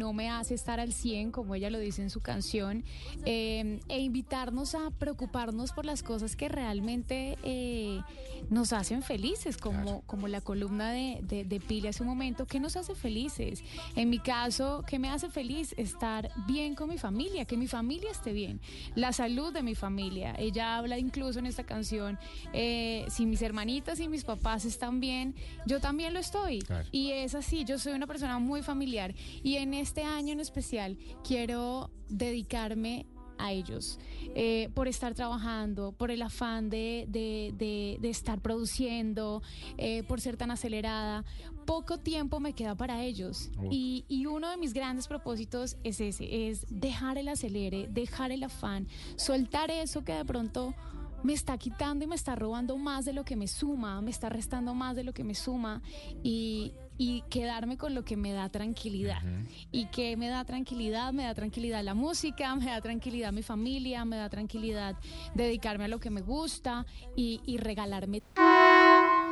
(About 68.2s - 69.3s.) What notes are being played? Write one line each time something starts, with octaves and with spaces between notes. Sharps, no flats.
E4 F#4 C6